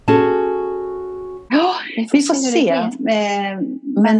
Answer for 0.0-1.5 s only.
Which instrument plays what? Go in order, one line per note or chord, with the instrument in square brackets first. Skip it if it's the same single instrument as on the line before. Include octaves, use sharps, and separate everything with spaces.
[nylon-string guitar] C#4 F#4 G#4 A4 A5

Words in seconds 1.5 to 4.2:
se. Ja, vi får, vi får se. se. Men, Men